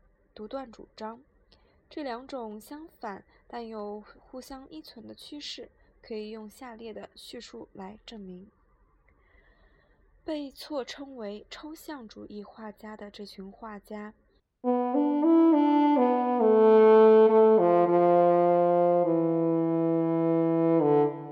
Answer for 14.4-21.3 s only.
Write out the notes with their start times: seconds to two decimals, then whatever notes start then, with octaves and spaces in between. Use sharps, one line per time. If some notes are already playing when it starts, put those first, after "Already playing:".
14.65 B3
14.95 D4
15.24 E4
15.53 D4
15.98 B3
16.41 A3
17.29 A3
17.59 F3
17.88 F3
19.05 E3
20.81 D3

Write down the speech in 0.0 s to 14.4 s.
独断主张。这两种相反但又互相依存的趋势，可以用下列的叙述来证明：被错称为抽象主义画家的这群画家，